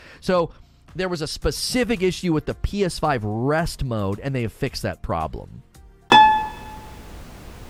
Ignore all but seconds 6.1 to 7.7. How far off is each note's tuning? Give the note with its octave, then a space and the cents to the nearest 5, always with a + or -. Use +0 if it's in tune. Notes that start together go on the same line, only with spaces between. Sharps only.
A5 -30